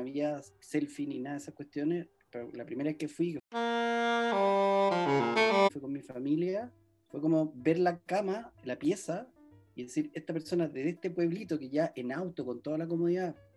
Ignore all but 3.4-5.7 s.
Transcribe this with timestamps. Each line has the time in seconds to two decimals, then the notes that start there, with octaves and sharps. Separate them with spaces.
3.54 A#3
4.32 G3
4.91 F3
5.07 C#3
5.20 A#2
5.36 A3
5.51 G3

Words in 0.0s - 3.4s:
no había selfie ni nada de esas cuestiones, pero la primera vez que fui, que